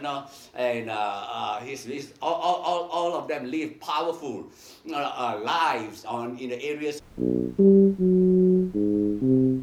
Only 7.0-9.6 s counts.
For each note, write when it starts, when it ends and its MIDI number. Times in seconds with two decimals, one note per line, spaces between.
7.18 7.47 35
7.59 7.88 55
8.00 8.65 54
8.74 9.16 44
9.22 9.57 48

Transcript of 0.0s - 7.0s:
know, and uh, uh, his, his all, all, all of them live powerful uh, lives on in the areas